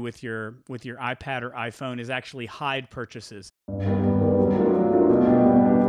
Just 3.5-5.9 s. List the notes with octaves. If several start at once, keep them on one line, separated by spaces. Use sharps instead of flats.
G2
D#3 G3 B3
G2
D#3 G3 B3
F#3
A3 D4 F4 A#4
F#3
A3 D4 F4 A#4
B2
G3 B3 D4 G4
B2
G3 B3 D4 G4